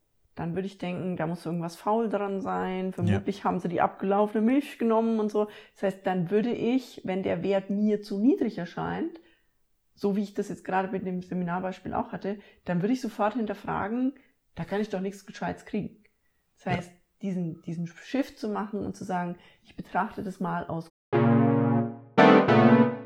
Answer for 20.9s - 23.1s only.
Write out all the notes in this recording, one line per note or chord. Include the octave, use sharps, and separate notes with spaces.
A#2 C#3
D#3 G3 A3 B3 C4 D4
A#2 C#3 A3 B3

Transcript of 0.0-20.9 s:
Dann würde ich denken, da muss irgendwas faul dran sein. Vermutlich haben sie die abgelaufene Milch genommen und so. Das heißt, dann würde ich, wenn der Wert mir zu niedrig erscheint, so wie ich das jetzt gerade mit dem Seminarbeispiel auch hatte, dann würde ich sofort hinterfragen, da kann ich doch nichts Gescheites kriegen. Das heißt, diesen, diesen Shift zu machen und zu sagen, ich betrachte das mal aus